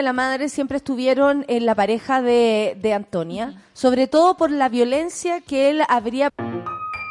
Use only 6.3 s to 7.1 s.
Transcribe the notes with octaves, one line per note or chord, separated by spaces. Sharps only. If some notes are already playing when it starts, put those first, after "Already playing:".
A#2
F3
D#6
D7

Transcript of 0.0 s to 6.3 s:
la madre siempre estuvieron en la pareja de, de Antonia, sobre todo por la violencia que él habría